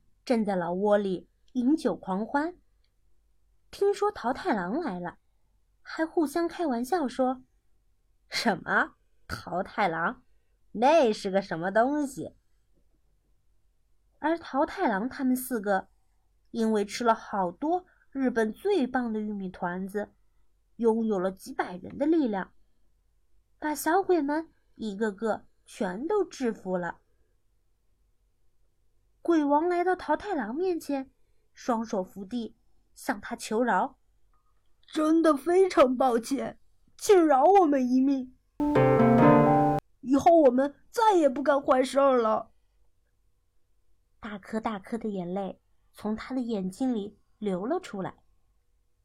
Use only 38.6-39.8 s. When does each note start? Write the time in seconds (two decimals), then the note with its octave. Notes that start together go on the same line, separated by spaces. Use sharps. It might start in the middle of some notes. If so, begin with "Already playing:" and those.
Already playing: D4
38.75 C3 A4
38.99 C3 A#3
39.18 D3 D#3 D4
39.46 G5